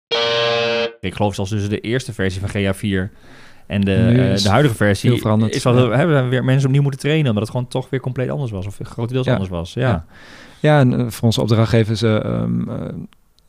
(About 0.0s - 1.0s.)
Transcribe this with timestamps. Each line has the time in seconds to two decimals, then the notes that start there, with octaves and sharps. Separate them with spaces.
0.12 A#4 D5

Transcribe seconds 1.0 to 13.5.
Ik geloof zelfs tussen de eerste versie van GA4 en de, uh, de huidige versie is wel, ja. hebben we weer mensen opnieuw moeten trainen, omdat het gewoon toch weer compleet anders was, of grotendeels ja. anders was. Ja. ja. En uh, voor onze opdrachtgevers um,